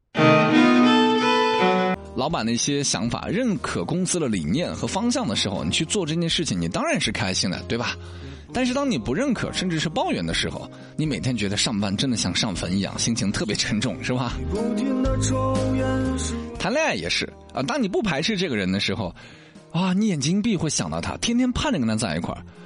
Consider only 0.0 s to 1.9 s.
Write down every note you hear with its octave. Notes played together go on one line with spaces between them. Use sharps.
C3 D#3 A3
B3 D#4 F4
A4
A4 B4
F#3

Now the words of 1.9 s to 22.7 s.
老板的一些想法，认可公司的理念和方向的时候，你去做这件事情，你当然是开心的，对吧？但是当你不认可，甚至是抱怨的时候，你每天觉得上班真的像上坟一样，心情特别沉重，是吧？谈恋爱也是啊，当你不排斥这个人的时候，啊，你眼睛一闭会想到他，天天盼着跟他在一块儿。